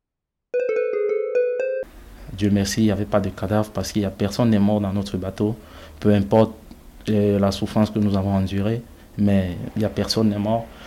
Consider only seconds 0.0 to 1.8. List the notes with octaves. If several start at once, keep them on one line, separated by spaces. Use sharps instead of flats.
B4
C5
A4
B4
G#4
A4
B4
C5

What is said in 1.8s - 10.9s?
Dieu merci, il n'y avait pas de cadavre parce qu'il n'y a personne n'est mort dans notre bateau. Peu importe euh, la souffrance que nous avons endurée, mais il n'y a personne n'est mort.